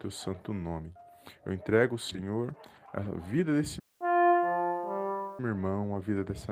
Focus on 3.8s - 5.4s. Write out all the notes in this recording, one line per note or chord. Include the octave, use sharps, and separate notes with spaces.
F4
F3
G3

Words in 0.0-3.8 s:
teu santo nome. Eu entrego, Senhor, a vida desse